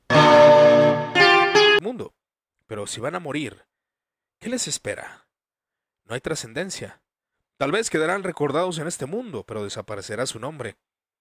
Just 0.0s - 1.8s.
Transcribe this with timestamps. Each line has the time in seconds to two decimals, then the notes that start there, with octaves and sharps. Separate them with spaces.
0.10 A#2 D3
1.15 F4 G4
1.55 G#4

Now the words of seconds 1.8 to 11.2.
mundo. Pero si van a morir, ¿qué les espera? No hay trascendencia. Tal vez quedarán recordados en este mundo, pero desaparecerá su nombre.